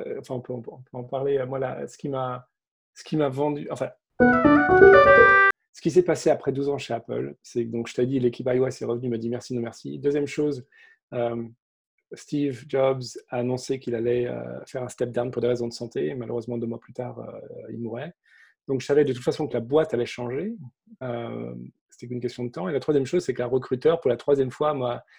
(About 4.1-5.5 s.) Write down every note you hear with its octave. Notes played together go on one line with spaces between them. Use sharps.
B3 F#5
E5
D4 D5
F#5
F#4 F#5
G4 F#5
C#5 D5
G4 C#5
B4